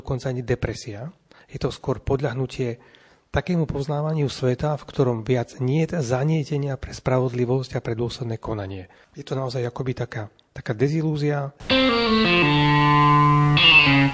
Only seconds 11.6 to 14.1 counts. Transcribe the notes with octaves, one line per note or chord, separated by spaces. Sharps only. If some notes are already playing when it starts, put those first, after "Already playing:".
C4
A#3
A3
F3
D3
F3
E3
D#3
D3
C#3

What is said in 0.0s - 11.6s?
dokonca ani depresia, je to skôr podľahnutie takému poznávaniu sveta, v ktorom viac nie je zanietenia pre spravodlivosť a pre dôsledné konanie. Je to naozaj akoby taká, taká dezilúzia,